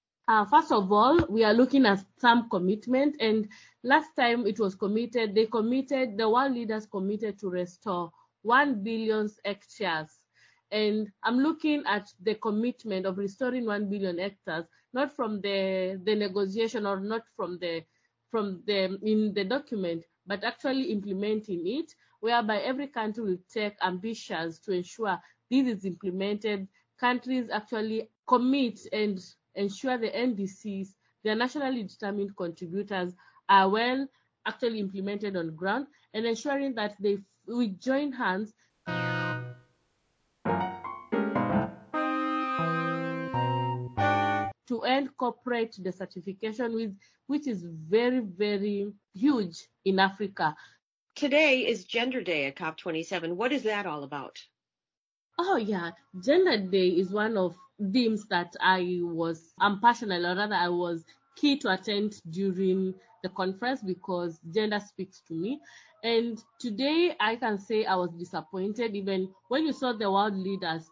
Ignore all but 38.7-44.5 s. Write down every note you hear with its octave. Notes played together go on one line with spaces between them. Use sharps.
B2 F3 D#4 F#6
A1 F#2 F4 A#4 G#5
F#5 A#5
C6 C#6
G#3 A3 C#4 G4 A#4
G#2 B2 D5 F5 C6
C2 F2 G#2 C3 G3 A3
C4 D#4 D#6
E3
B2 A#5
G#2 D4 F#4 G5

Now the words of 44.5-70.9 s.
to end corporate desertification, with, which is very, very huge in Africa. Today is Gender Day at COP27. What is that all about? Oh, yeah. Gender Day is one of themes that I was, I'm passionate, or rather, I was key to attend during the conference because gender speaks to me. And today I can say I was disappointed even when you saw the world leaders,